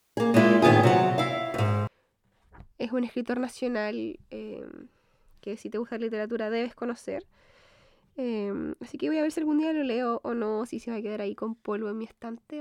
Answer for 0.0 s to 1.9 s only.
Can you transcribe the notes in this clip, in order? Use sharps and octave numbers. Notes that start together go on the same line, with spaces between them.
A#3 G#4
G#3 A#3 D4 E4 F4
A2 D#3 B3 F4 G#4
C3 F#3 F#5
E4 F5
F2 G#2